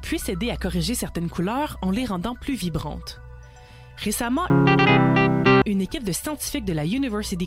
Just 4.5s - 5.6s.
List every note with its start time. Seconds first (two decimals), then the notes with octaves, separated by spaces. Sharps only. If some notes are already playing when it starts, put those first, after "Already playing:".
Already playing: C#3 F3
4.67 G4
4.79 G4
4.86 C3 E3 G3 G#4
5.16 G4
5.46 C3 G3 G4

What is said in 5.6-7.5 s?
une équipe de scientifiques de la University